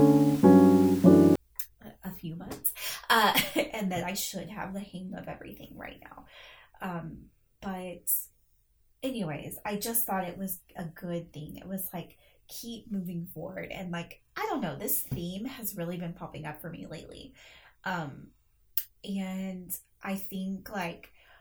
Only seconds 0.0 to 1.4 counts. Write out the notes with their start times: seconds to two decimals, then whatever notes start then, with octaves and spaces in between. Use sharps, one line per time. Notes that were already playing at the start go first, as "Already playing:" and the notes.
Already playing: D3 A3 C#4
0.43 G2 F#3 C#4
1.04 F#2 E3 A3 D4 F#4